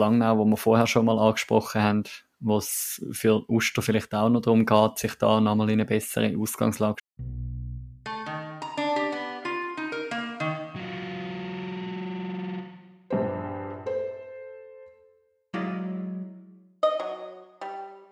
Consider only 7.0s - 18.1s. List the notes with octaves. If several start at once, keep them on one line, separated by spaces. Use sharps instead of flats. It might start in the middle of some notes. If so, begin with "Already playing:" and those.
B1
A3
D#3
A#5
D4
G4
B3
F4
D#4
A#4
A#3
D#3
F#3 F4
A#1 G2 C5
A4 C5
F#3 G#3 E4 D5 D#5 F5
D#5
F#3
G3